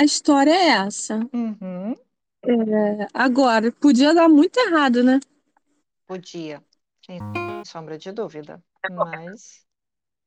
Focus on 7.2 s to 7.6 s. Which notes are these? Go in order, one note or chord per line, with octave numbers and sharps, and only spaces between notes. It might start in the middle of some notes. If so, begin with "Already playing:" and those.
Already playing: G#2
F4
G#3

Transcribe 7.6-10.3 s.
sombra de dúvida. Mas,